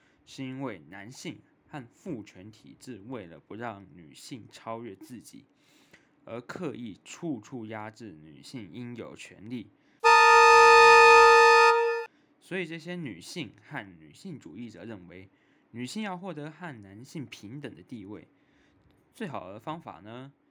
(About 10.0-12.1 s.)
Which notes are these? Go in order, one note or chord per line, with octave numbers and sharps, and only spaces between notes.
A#4 A5 D#6